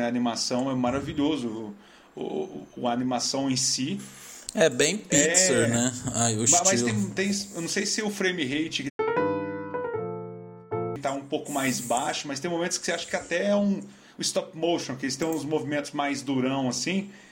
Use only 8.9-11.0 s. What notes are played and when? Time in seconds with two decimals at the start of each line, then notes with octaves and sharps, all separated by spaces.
8.99 A4
9.08 A#4
9.16 G2 D#3 B4
9.74 B4
9.84 A#4
9.94 A#2 F3 A4
10.71 A#2 F3 A4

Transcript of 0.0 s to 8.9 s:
A animação é maravilhoso, o, o, o a animação em si. É bem Pixar, é, né? Ai, o mas, mas tem, tem, eu não sei se é o frame rate que